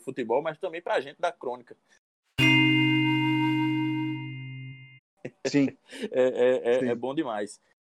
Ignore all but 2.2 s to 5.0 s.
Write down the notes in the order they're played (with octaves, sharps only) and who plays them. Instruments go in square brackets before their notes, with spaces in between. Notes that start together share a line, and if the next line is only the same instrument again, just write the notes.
[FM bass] C3 [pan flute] D#4 [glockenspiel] C7 D#7 F7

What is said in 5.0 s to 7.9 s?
Sim. é, é, é, Sim. é bom demais.